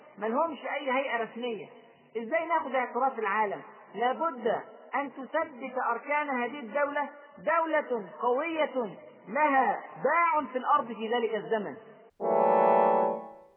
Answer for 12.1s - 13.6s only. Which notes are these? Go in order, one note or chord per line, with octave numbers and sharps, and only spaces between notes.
E3 F#3 G3 A3 A#3